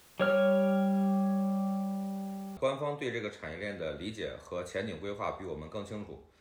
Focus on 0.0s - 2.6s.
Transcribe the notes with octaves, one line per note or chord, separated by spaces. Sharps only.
G3 C#5 F6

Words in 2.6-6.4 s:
官方对这个产业链的理解和前景规划比我们更清楚。